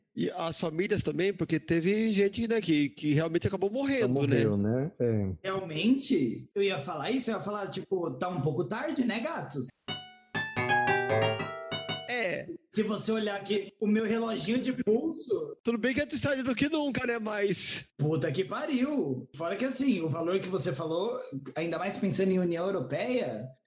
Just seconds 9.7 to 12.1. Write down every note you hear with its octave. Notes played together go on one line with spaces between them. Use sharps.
F#5
A5
B2
G#5
G4
A2
A#4
E5
F#5
F#5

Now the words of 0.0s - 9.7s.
E as famílias também, porque teve gente né, que, que realmente acabou morrendo, morreu, né? né? É. Realmente, eu ia falar isso, eu ia falar, tipo, tá um pouco tarde, né, gatos?